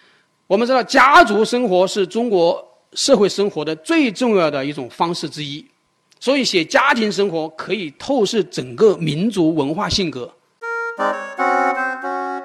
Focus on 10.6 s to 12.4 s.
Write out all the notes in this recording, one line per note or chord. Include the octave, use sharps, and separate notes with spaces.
A#4
G#3 C4 D#4 D5
C#5
C4 C#4 F#4 F#5
C4 C5
C#4 F#4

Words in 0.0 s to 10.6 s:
我们知道，家族生活是中国社会生活的最重要的一种方式之一，所以写家庭生活可以透视整个民族文化性格，